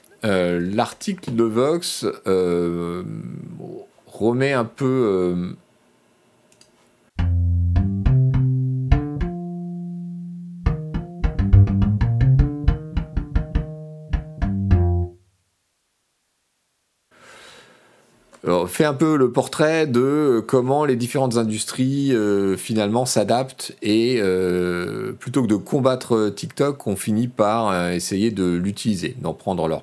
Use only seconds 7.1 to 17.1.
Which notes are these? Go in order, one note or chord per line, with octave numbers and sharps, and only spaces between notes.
F2
G2
C3
C3
D3
F3
D#3
F3
D#3
G2
G2
G2
G#2
A#2
C3
D3
D#3
D#3
D3
D#3
D#3
D#3
G2
F2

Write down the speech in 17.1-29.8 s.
fait un peu le portrait de comment les différentes industries euh, finalement s'adaptent et euh, plutôt que de combattre TikTok, on finit par euh, essayer de l'utiliser, d'en prendre leur